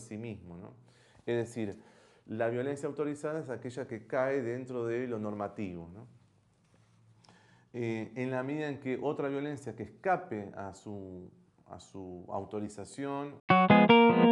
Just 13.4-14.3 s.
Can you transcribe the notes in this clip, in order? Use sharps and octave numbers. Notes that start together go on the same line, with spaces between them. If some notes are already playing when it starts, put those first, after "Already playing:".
F#3 F#4
F3 G#3 B3 G#4
A#3 A#4
F3 G#3 B3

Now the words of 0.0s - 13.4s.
a sí mismo. Es decir, la violencia autorizada es aquella que cae dentro de lo normativo. Eh, en la medida en que otra violencia que escape a su, su autorización